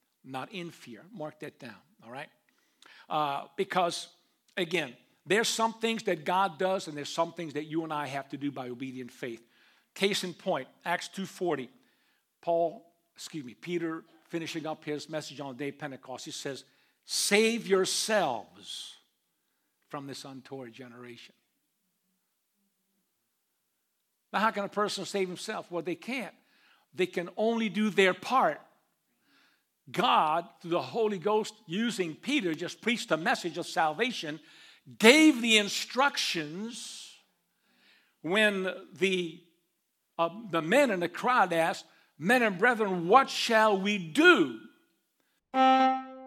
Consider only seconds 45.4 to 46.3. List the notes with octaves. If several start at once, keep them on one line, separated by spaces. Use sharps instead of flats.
C4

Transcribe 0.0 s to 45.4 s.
not in fear. Mark that down, all right? Uh, because, again, there's some things that God does and there's some things that you and I have to do by obedient faith. Case in point, Acts 2.40, Paul, excuse me, Peter finishing up his message on the day of Pentecost, he says, save yourselves from this untoward generation. Now, how can a person save himself? Well, they can't. They can only do their part. God, through the Holy Ghost, using Peter, just preached a message of salvation, gave the instructions when the, uh, the men in the crowd asked, Men and brethren, what shall we do?